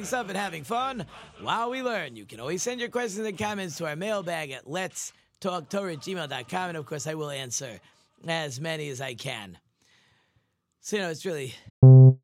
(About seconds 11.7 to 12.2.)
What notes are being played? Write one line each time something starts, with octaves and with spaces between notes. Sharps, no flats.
C3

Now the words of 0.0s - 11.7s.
stuff, and having fun while we learn. You can always send your questions and comments to our mailbag at Let's Talk gmail.com, and of course, I will answer as many as I can. So, you know, it's really